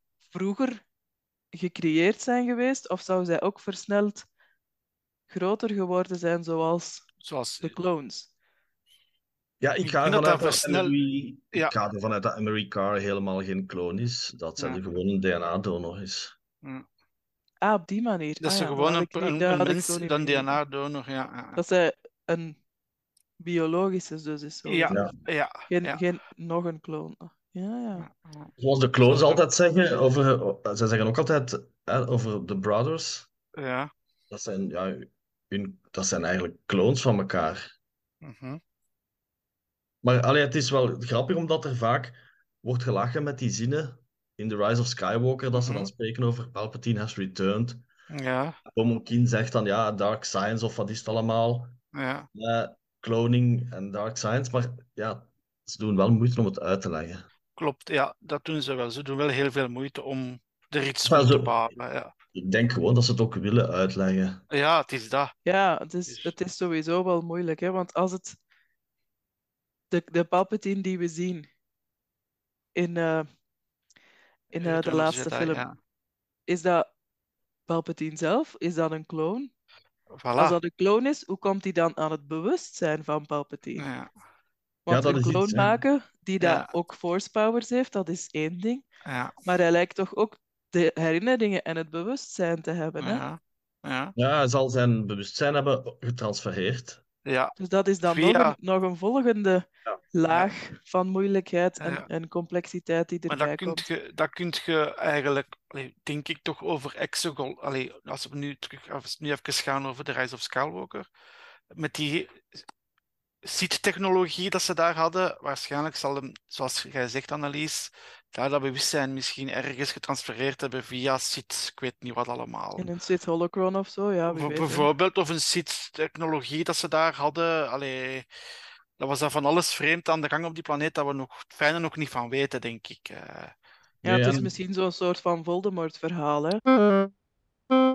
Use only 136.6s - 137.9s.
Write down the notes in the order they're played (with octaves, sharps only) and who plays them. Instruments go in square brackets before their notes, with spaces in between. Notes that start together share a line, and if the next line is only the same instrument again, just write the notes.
[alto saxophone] C4
G#3
G3
C4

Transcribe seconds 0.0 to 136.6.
vroeger gecreëerd zijn geweest, of zou zij ook versneld groter geworden zijn zoals Zoals, de clones? Ja, ik ga ervan dat uit dat Emery, Ja. ik ga ervan uit dat Emery Carr helemaal geen kloon is. Dat zij Ja. gewoon een DNA-donor is. Ja. Ah, op die manier. Dat Ah ze ja, gewoon een, een, mens, dan. DNA-donor, ja. Dat zij een biologische dus is. Zo Ja, ja, Geen, ja. geen nog een kloon. Ja, ja. Zoals de clones altijd zeggen, over, zij zeggen ook altijd hè, over de Brothers. Ja. Dat zijn, ja, hun, dat zijn eigenlijk clones van elkaar. Mhm. Maar allee, het is wel grappig omdat er vaak wordt gelachen met die zinnen in The Rise of Skywalker, dat ze dan Mhm. spreken over Palpatine has returned. Ja, Momo Keen zegt dan, ja, dark science of wat is het allemaal. ja. Eh, cloning en dark science, maar ja, ze doen wel moeite om het uit te leggen. Klopt, ja, dat doen ze wel. Ze doen wel heel veel moeite om er iets van te bepalen. Ja. Ik denk gewoon dat ze het ook willen uitleggen. ja, het is dat. Ja, het is, Dus- het is sowieso wel moeilijk, hè? Want als het de, de Palpatine die we zien in, eh, in eh, de laatste Jedi, film, ja. is dat Palpatine zelf? Is dat een clone? Als Voilà. dat een clone is, hoe komt hij dan aan het bewustzijn van Palpatine? Ja, Want dat een is iets, clone hè. maken die dan Ja. ook force powers heeft, dat is één ding. ja, Maar hij lijkt toch ook de herinneringen en het bewustzijn te hebben, hè? ja, ja, Ja, hij zal zijn bewustzijn hebben getransfereerd. ja. Dus dat is dan nog een, nog een volgende Ja. laag van moeilijkheid en, Ja. en complexiteit die Maar erbij dat kunt dat kunt je eigenlijk, allee, denk ik toch over Exegol. Allee, als we nu terug, als we nu even gaan over de Rise of Skywalker. Met die Sith-technologie dat ze daar hadden, waarschijnlijk zal hem, zoals jij zegt, Annelies, daar dat bewustzijn misschien ergens getransfereerd hebben via Sith, ik weet niet wat allemaal. In een Sith Holocron of zo, ja, wie weet. bijvoorbeeld, of een Sith-technologie dat ze daar hadden. Allee, dat was daar van alles vreemd aan de gang op die planeet dat we nog het fijne nog niet van weten, denk ik. Eh, Ja, het is misschien zo'n soort van Voldemort-verhaal, hè?